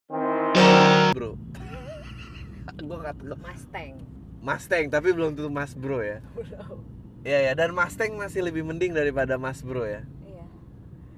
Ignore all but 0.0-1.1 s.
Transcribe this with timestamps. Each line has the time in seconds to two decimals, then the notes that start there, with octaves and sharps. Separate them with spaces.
0.12 D#3 E3 C4
0.56 F#3 F#4 A#4 C5 D5 G5